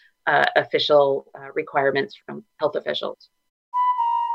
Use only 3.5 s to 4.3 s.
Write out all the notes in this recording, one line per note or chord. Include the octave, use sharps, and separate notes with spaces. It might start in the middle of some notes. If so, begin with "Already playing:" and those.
B5
A#5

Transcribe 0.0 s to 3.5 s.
uh, official uh, requirements from health officials.